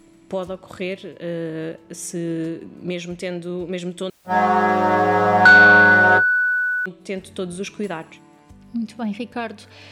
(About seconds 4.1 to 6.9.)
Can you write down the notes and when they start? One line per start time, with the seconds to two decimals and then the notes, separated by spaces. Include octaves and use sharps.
4.27 G#2 F#3
5.45 F#6